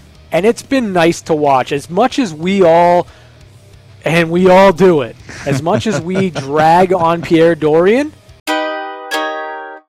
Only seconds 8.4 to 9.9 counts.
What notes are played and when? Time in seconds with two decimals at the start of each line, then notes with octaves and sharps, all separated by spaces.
8.47 D#4 G4 B4 D#5
9.11 D#4 G4 A#4 C#5